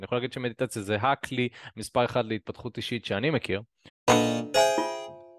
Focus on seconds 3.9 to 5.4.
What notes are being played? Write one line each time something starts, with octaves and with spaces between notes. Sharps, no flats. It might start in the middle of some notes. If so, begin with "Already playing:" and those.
A#2 D3 A#3 D#4 B4
G#4 C5 E5 G5 G#5
F4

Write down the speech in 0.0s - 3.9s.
אני יכול להגיד שמדיטציה זה הכלי מספר אחד להתפתחות אישית שאני מכיר,